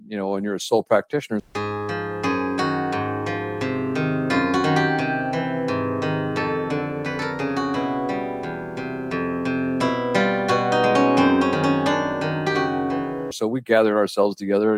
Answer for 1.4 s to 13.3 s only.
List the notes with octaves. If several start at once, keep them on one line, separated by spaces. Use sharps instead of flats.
G#2 G#4
F3
F#2 G#4
D#3 F#4
G#2
F3
C3
D#3
F#2 F4
F#4
D#3
G4
C3
E3
G#2
D#3
F2 A4
D3
F2 B4
A4 A#4
C#3 G#4
F#4
B2 E4
G3
E2
C3
F2
C3
B2 E4
G3 F4
B2 F#4
D#4
G#3
C#4
F#2 C4
C#4
D#3
C#4
F#2 D4
D#3
G4
C#3 F#4
E3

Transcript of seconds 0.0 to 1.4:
you know when you're a sole practitioner.